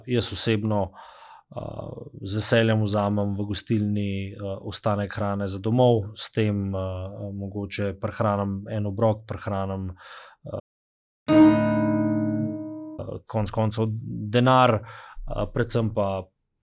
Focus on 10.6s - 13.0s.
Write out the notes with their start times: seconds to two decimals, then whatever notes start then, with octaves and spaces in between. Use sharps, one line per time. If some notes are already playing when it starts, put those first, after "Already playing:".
11.28 A2 D3 D#4 E4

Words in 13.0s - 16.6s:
konc koncev denar, uh, predvsem pa,